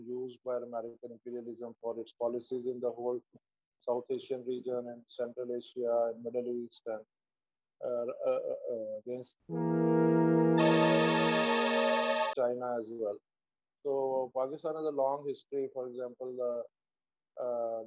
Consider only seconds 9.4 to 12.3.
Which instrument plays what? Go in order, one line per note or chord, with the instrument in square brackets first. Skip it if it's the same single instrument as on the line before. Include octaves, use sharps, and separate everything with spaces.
[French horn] E3 [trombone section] A#3 G#4 A#4
[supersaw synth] C#5 D#5 A5